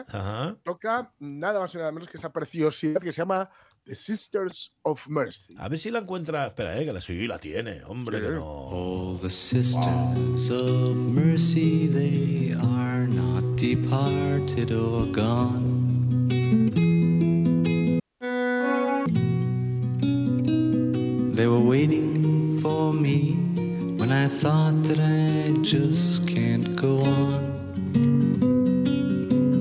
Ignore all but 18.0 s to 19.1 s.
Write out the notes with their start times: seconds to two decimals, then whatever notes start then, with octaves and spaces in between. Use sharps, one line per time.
18.22 B3
18.61 C#4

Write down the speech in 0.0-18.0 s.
Ajá. toca nada más y nada menos que esa preciosidad que se llama The Sisters of Mercy. A ver si la encuentra. Espera, eh, que la sí la tiene. Hombre, Sí. que no. Oh, the sisters of mercy, they are not departed or gone.